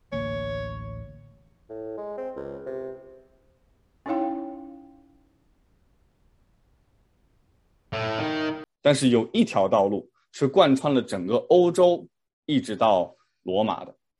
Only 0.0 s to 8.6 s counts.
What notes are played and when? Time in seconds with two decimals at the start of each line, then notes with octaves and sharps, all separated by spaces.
0.12 A1 D2 A#3 C#5
1.69 A2
1.97 G#3
2.18 C4
2.36 C#2
2.66 C3
4.06 C#4 D#4 E4 C#5 F5 G5
7.93 A2
8.18 D#3